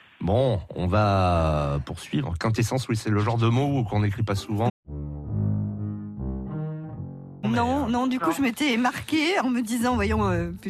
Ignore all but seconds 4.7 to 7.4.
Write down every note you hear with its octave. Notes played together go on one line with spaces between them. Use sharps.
D2
G#1
G#2
C2
D#3
F#1